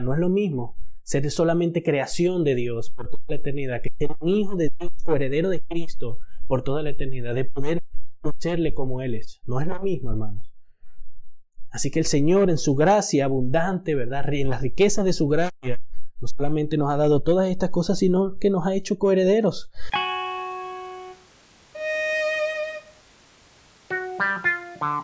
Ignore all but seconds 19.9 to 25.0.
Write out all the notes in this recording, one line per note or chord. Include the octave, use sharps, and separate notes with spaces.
F#4 G#5
D#5
F#4
G3
F4
D3